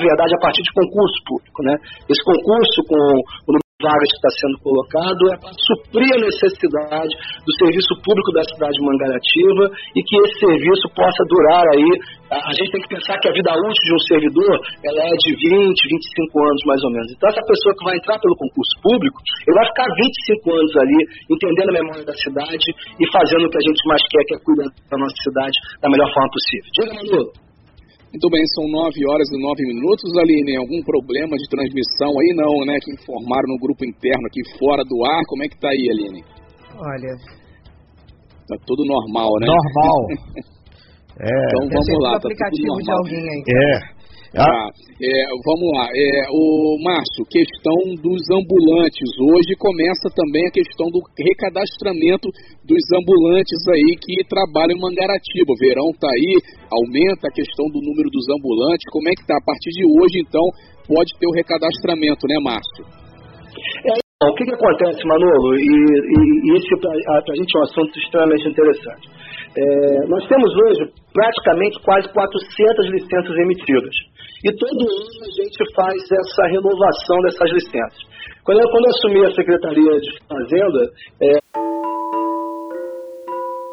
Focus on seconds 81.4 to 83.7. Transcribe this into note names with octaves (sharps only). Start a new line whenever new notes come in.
E4 A4 D5 A5
B5
E4 A4 D5 B5
F4 C5
F4 C5 B5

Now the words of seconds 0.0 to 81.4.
verdade, a partir de concurso público. Né? Esse concurso, com o vagas que está sendo colocado, é para suprir a necessidade do serviço público da cidade de Mangaratiba e que esse serviço possa durar aí. A gente tem que pensar que a vida útil de um servidor ela é de 20, 25 anos mais ou menos. Então, essa pessoa que vai entrar pelo concurso público, ele vai ficar 25 anos ali, entendendo a memória da cidade e fazendo o que a gente mais quer, que é cuidar da nossa cidade da melhor forma possível. Diga, Manu. Muito bem, são 9 horas e 9 minutos. Aline, algum problema de transmissão aí não, né? Que informaram no grupo interno aqui fora do ar. Como é que tá aí, Aline? Olha. Tá tudo normal, né? Normal. é. Então vamos lá, tá tudo normal. De alguém aí. É. Ah, é, vamos lá. É, o Márcio, questão dos ambulantes. Hoje começa também a questão do recadastramento dos ambulantes aí que trabalham em Mangaratiba. O verão está aí, aumenta a questão do número dos ambulantes. Como é que está? A partir de hoje, então, pode ter o recadastramento, né, Márcio? É, o que, que acontece, Manolo? E, e, e esse para a gente é um assunto extremamente interessante. É, nós temos hoje praticamente quase 400 licenças emitidas. E todo ano a gente faz essa renovação dessas licenças. Quando eu, quando eu assumi a Secretaria de Fazenda, é,